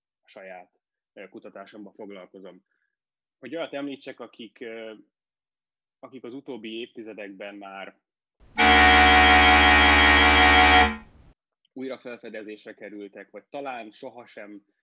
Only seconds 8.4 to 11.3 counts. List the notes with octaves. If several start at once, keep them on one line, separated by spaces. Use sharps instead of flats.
D2 C#4 D4 A#4 F#5 A#6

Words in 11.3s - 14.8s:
újra felfedezésre kerültek, vagy talán sohasem